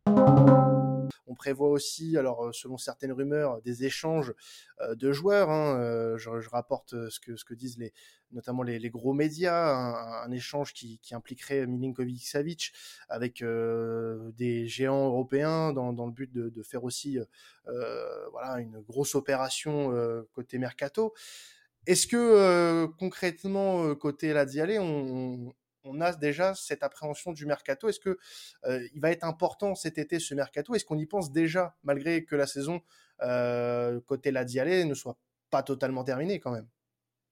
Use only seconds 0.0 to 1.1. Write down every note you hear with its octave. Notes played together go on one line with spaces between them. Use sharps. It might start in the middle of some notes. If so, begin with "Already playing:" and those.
G#3
C4
C#3
C#3
C4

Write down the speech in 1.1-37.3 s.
On prévoit aussi, alors selon certaines rumeurs, des échanges de joueurs. Hein, je, je, rapporte ce que disent les notamment les, gros médias, un, échange qui, impliquerait Milinkovic Savic avec euh, des géants européens dans, le but de, faire aussi euh, voilà une grosse opération euh, côté mercato. Est-ce que concrètement côté Laziale, on, on a déjà cette appréhension du mercato. Est-ce que euh, il va être important cet été ce mercato? Est-ce qu'on y pense déjà malgré que la saison euh, côté Laziale ne soit pas totalement terminée quand même?